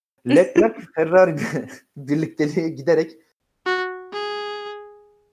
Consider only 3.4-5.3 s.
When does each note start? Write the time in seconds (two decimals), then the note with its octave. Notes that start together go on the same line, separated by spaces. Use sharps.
3.66 F#4
4.13 G#4